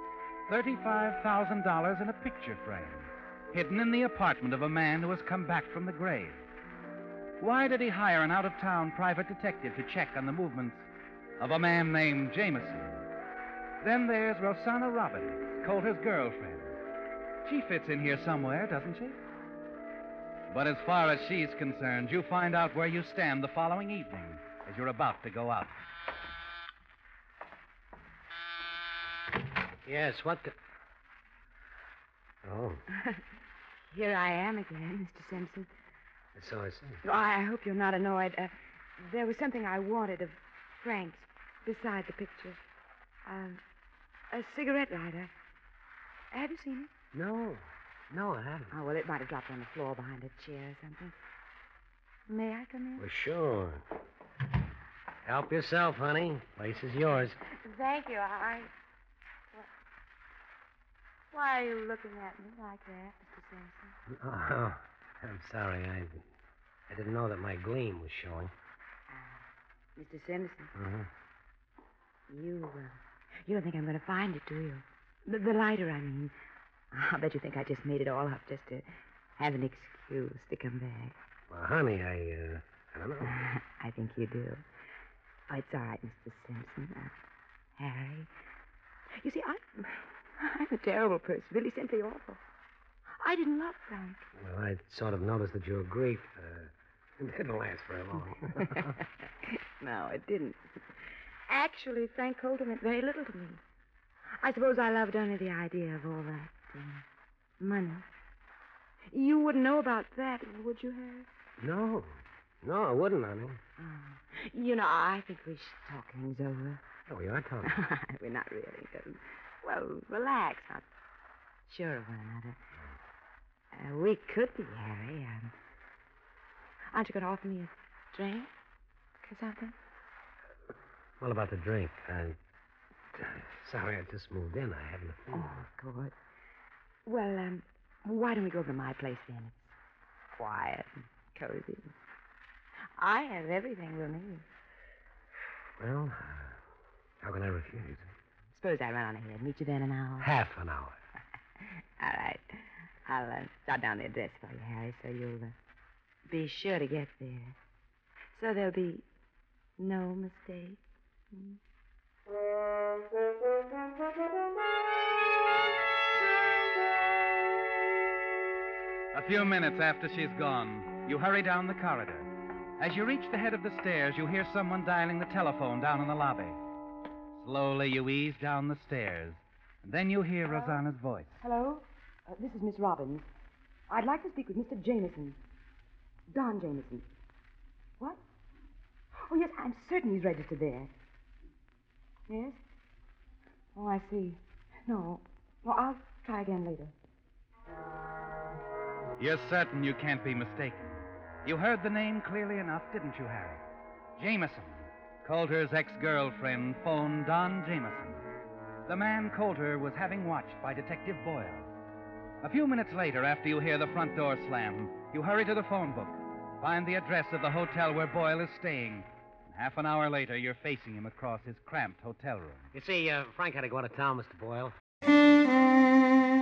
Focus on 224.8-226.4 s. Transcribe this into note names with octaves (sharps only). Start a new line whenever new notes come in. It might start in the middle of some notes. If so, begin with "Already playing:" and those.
D4
C4